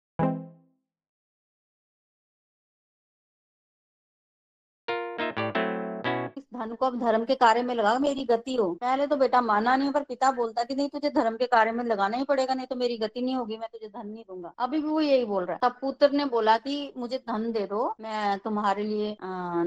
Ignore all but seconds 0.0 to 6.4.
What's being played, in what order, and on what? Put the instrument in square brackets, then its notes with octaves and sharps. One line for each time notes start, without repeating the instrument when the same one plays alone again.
[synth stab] E3 G#3 C4
[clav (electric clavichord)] F4 A#4
A#3 D#4 F4 E5
A2 G4 D5
F#3 A3 C4 E4
B2 C#4 E4 F#4